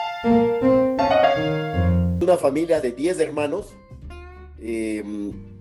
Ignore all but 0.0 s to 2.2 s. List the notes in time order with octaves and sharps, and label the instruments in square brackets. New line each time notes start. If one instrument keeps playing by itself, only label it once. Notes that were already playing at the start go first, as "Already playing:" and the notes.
Already playing: [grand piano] F5 A5
[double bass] A#3
C4
[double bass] C#4 [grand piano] F5 A5
[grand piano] D#5 F#5
C#5 F5
[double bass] D#3
F2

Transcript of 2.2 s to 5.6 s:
una familia de 10 hermanos em,